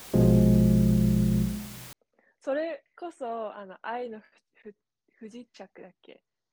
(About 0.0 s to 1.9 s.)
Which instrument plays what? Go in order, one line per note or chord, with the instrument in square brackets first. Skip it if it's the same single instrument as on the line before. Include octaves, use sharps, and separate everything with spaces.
[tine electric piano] A#1 B2 F3 G#3